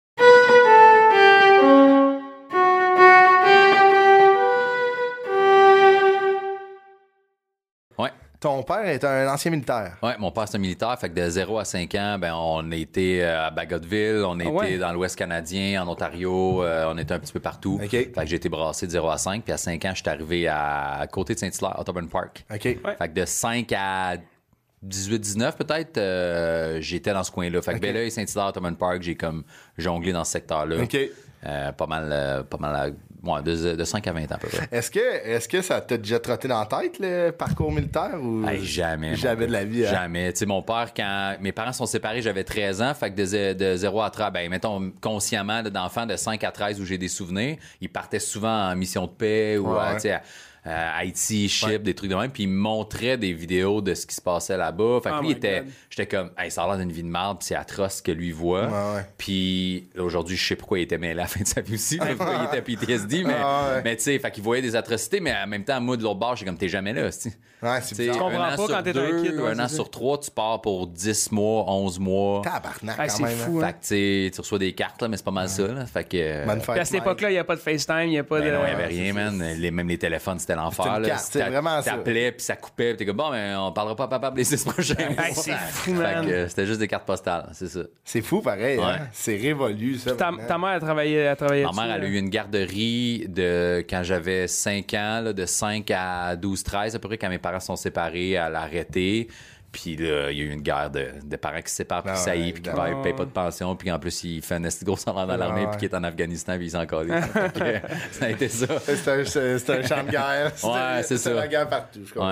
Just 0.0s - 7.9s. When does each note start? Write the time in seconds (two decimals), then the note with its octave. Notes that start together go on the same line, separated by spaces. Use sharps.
0.20 B4
0.65 A4
1.12 G4
1.59 C#4
2.52 F#4
2.97 F#4
3.43 G4
3.91 G4
4.36 B4
5.29 G4